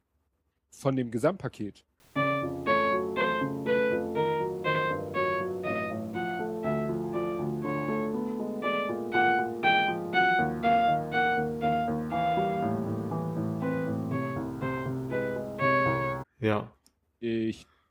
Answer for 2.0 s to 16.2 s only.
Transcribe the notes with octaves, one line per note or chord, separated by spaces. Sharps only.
C#3 D5
F2
A3 C#5
F#3
A3 C5
C#3
A3 B4
F2
D#3 A#4
F#3
D#3 C5
G2
F#3 C#5
F#3
A1 D#5
A1
F3 F#5
A3
D2 E5
F3
F3 D5
D2
D3 C#5
A3
B3
G#3
G#3 D5
A#2
A#2 F#5
A#2
G#3 G5
F3
F#3 F#5
D#2
A#3 F5
D#3
A#3 F#5
D#2
D#2 F5
D#2
E3 F5
G3
A2
A2
E3
A2
C4 B4
A2
C3 C#5
C2
C3 C5
C3
G#3 B4
G#3
C3 C#5
C2